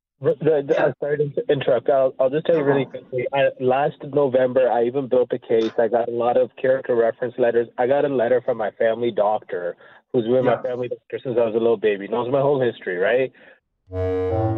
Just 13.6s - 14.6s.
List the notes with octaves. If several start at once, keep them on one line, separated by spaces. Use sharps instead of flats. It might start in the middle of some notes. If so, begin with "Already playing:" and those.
F#2
A2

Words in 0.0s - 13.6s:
the, the, yeah. Sorry to interrupt. I'll, I'll just tell you really quickly. I, last November, I even built a case. I got a lot of character reference letters. I got a letter from my family doctor, who's been yeah. my family doctor since I was a little baby, knows my whole history, right?